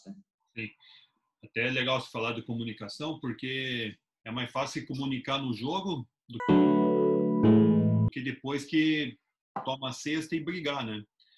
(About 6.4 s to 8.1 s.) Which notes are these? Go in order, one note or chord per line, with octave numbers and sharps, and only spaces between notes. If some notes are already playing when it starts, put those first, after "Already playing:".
Already playing: B4 B5
D3 F#3 A3
A2 E3 G#3